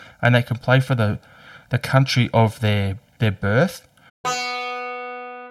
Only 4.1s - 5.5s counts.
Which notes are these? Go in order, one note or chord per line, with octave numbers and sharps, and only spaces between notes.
B3